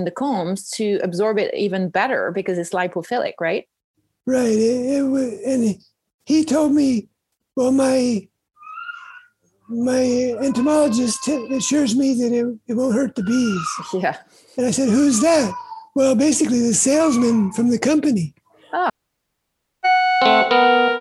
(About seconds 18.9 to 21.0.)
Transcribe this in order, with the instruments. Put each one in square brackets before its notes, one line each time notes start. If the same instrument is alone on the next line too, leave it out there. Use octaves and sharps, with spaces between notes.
[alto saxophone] F#5
[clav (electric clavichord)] A3 C4
[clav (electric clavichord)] B3 [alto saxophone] A#4